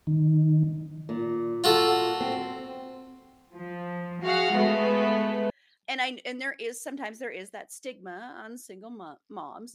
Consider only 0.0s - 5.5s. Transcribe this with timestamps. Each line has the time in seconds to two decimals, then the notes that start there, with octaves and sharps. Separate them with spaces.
0.07 D#3
1.09 A#2
1.64 F4 F#4 A4
2.20 C4
3.53 F3
4.22 F#4 G#4 F5 F#5
4.52 G#3 A3 B3 B4